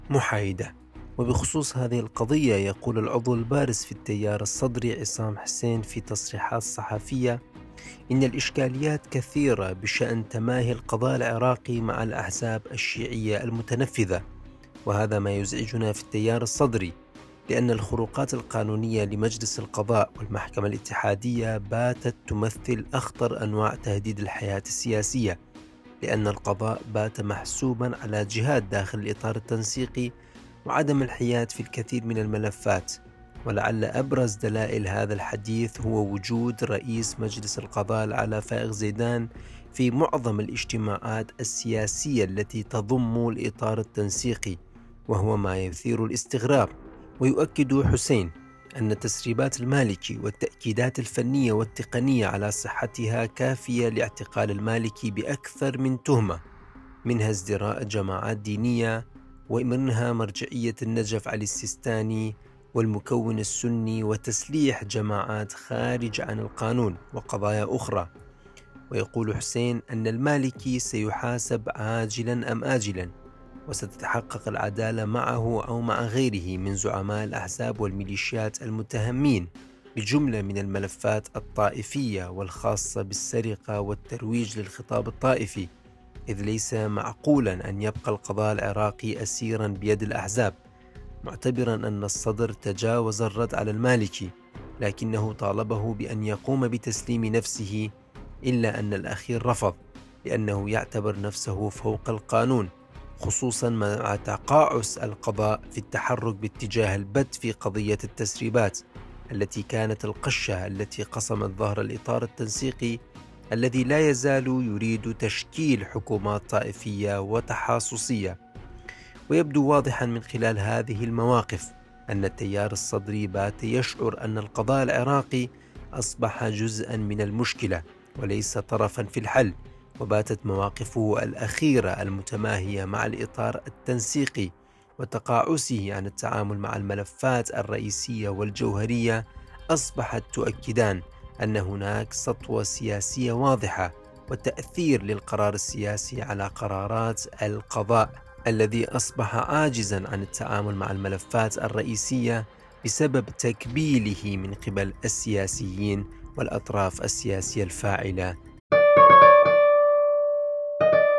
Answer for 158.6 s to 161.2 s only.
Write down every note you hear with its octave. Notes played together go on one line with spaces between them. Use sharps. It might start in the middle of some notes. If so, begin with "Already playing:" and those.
D5
C#5
C#5
D5
D5
D#5
D5